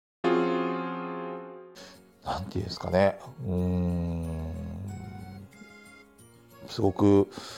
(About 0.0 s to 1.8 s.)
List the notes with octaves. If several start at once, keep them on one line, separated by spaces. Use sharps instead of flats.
F3 C4 C#4 F4 F#4 G#4